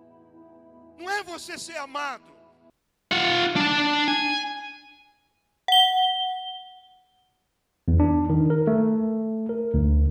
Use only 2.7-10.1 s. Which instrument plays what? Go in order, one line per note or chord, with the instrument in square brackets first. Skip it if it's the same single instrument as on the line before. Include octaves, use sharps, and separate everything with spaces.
[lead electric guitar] F4 F#5
D4 A5
G#5
[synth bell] F#5 G7
[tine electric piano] E2
D4
D#3
A#4
A3
A#4
D2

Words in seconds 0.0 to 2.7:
Não é você ser amado.